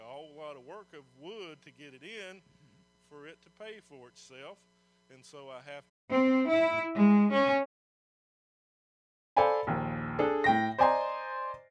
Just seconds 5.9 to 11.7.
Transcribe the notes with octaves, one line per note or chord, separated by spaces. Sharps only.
C4
E4
G#3
C#4
A4 C5 D5 F5 G#5 B5
A#1 D#2
D4 G#4 A4
A2 G5 A#6
C5 D5 D#5 G#5 A#5 C6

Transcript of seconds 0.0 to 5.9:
a whole lot of work of wood to get it in for it to pay for itself. And so I have